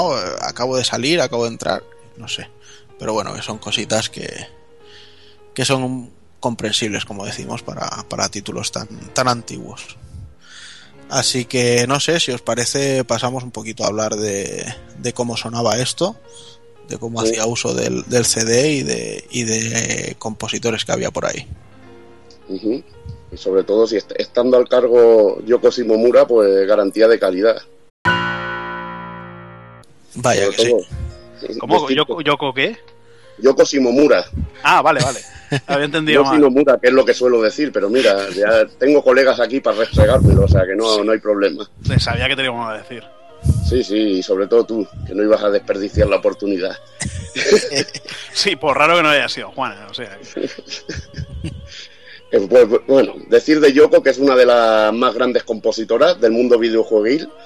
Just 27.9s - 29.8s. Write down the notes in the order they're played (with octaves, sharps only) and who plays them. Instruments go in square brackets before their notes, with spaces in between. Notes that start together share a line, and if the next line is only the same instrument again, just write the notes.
[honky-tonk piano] A#1 [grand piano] B5 F#6 F7